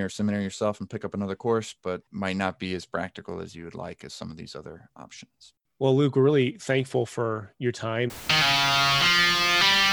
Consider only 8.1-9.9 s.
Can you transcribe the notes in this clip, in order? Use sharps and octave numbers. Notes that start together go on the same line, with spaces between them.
D#3
C#3
F3
G3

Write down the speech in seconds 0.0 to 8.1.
or seminary yourself and pick up another course, but might not be as practical as you would like as some of these other options. Well, Luke, we're really thankful for your time